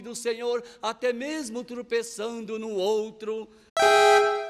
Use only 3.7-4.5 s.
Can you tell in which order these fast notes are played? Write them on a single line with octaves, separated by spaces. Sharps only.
E5 G5 G#4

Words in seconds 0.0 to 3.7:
do Senhor, até mesmo tropeçando no outro,